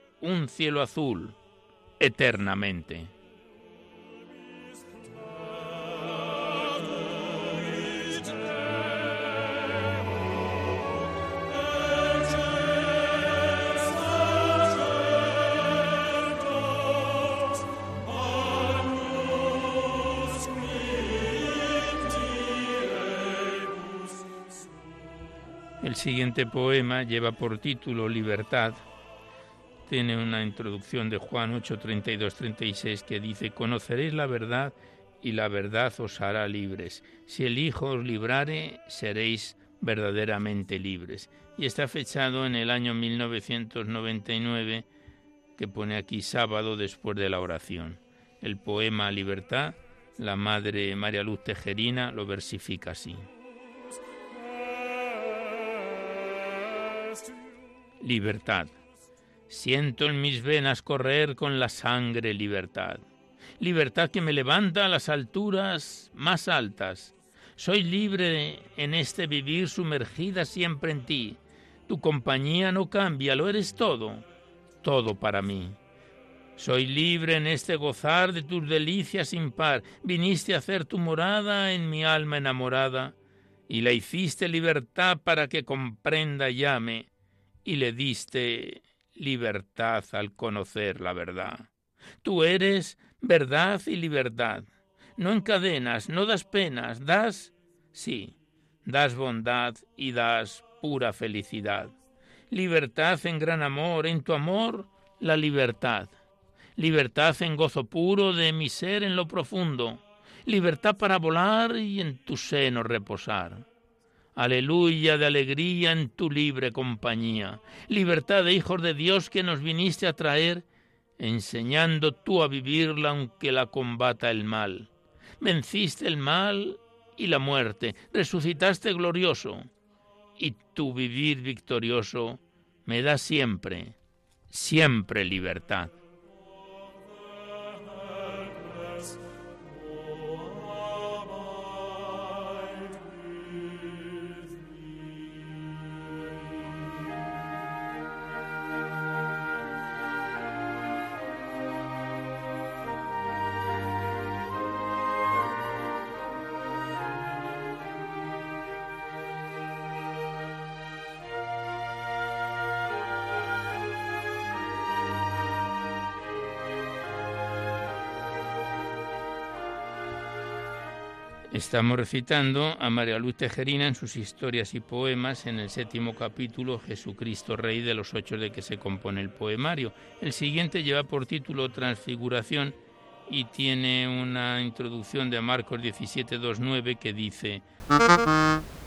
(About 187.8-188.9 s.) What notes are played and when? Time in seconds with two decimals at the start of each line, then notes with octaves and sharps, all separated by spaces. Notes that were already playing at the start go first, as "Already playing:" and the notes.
187.90 D3
187.99 A#3
188.08 F3
188.17 A#3
188.26 D#3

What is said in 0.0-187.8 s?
un cielo azul eternamente. El siguiente poema lleva por título Libertad. Tiene una introducción de Juan 8, 32, 36 que dice, Conoceréis la verdad y la verdad os hará libres. Si el Hijo os librare, seréis verdaderamente libres. Y está fechado en el año 1999, que pone aquí sábado después de la oración. El poema Libertad, la Madre María Luz Tejerina lo versifica así. Libertad. Siento en mis venas correr con la sangre libertad. Libertad que me levanta a las alturas más altas. Soy libre en este vivir sumergida siempre en ti. Tu compañía no cambia, lo eres todo, todo para mí. Soy libre en este gozar de tus delicias sin par. Viniste a hacer tu morada en mi alma enamorada y la hiciste libertad para que comprenda y ame y le diste libertad al conocer la verdad. Tú eres verdad y libertad. No encadenas, no das penas, das, sí, das bondad y das pura felicidad. Libertad en gran amor, en tu amor, la libertad. Libertad en gozo puro de mi ser en lo profundo. Libertad para volar y en tu seno reposar Aleluya de alegría en tu libre compañía. Libertad de hijos de Dios que nos viniste a traer, enseñando tú a vivirla aunque la combata el mal. venciste el mal y la muerte, resucitaste glorioso, y tu vivir victorioso me da siempre, siempre libertad. Estamos recitando a María Luz Tejerina en sus historias y poemas en el séptimo capítulo Jesucristo Rey de los ocho de que se compone el poemario. El siguiente lleva por título Transfiguración y tiene una introducción de Marcos 17.2.9 que dice